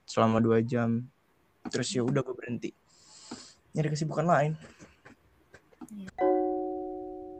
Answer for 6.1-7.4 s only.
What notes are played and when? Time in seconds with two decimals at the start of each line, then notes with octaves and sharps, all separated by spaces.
6.18 D#4 F#4 C#5 F#5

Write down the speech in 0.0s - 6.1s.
selama dua jam terus ya udah gue berhenti nyari kesibukan lain Iya